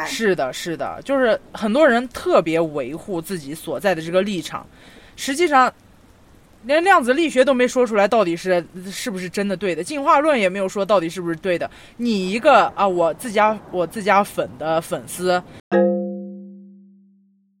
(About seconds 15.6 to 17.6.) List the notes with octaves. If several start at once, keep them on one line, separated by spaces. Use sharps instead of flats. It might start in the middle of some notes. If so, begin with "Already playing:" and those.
G3 F4 A#4 C5 G#5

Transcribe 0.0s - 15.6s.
是的，是的，就是很多人特别维护自己所在的这个立场，实际上连量子力学都没说出来到底是是不是真的对的，进化论也没有说到底是不是对的。你一个啊，我自家我自家粉的粉丝